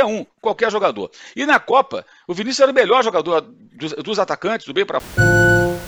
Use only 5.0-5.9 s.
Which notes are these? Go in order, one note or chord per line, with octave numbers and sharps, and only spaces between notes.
G#1 A2 D3 F3 F#6